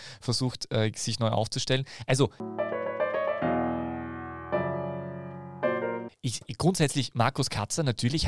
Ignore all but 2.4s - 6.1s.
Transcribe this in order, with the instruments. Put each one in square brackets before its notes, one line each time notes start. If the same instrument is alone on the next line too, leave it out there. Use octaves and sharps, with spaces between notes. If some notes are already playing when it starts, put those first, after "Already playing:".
Already playing: [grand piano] A2 F#3
D5 E5
B4 C#5
B4 C#5
C5 D5
C#5 D#5
D5 E5
E2 B2 F#3 D#5 F5
F#2 C#3 F3 D5 E5
A#2 F#3 C5 D5
A#4 C5